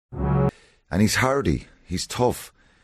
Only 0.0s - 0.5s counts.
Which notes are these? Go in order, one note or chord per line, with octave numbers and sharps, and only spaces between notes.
C#2 C#3 F#3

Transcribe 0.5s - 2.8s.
and he's hardy. He's tough,